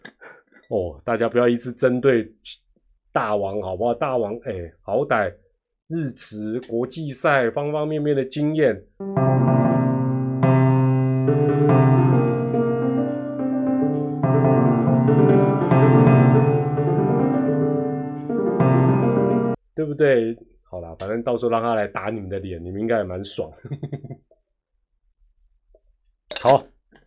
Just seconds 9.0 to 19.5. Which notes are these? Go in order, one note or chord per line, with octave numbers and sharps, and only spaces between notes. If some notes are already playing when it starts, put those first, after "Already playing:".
Already playing: G3
C3
C3
A#2
C3
A#2
C3
C3
D3
D3
C3
F3
A#3
A#3
C4
D4
C4
D4
C4
D3
C3
D3
C3
A#2
A#2
C3
D3
G3
G3
F3
C3
D3
A#2
C3
D3
D3
F3
G3
A#3
C4
D4
D3
D3
A#3
G3
F3
C3
F3
G3
A#3
G3
A#3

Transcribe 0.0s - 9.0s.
哦，大家不要一直针对大王好不好？大王，哎，好歹日职国际赛方方面面的经验，